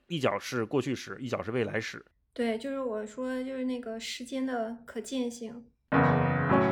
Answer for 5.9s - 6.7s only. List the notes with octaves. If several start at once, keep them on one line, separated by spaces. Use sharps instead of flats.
F#1 E2 C#3
A2 F#3 C#4